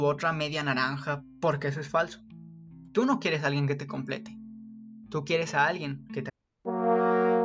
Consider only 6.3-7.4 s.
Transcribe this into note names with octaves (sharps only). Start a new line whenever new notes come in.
F#3 A#3